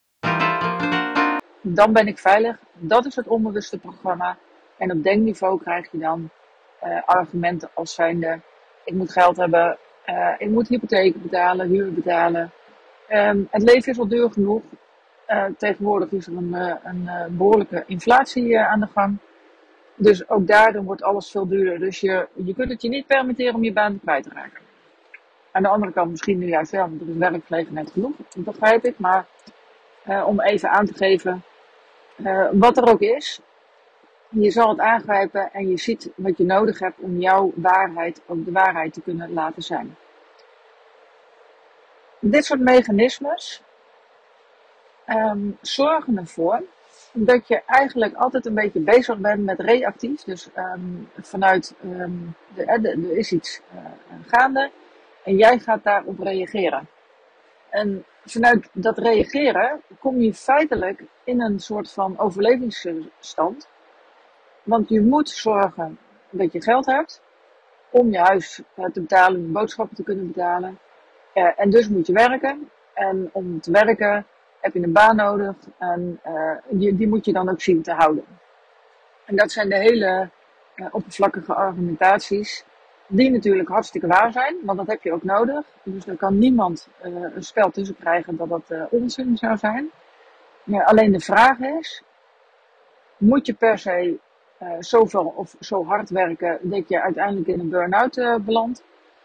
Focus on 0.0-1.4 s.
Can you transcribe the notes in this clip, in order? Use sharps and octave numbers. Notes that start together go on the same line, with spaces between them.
E3 G3 D#4 F4 G4 A#4
E4 F4 A4 C5 E5
F3 A#3
D4 C5
F#4 A#4 F#5
C4 D4 D#4 F4 F#4 A#4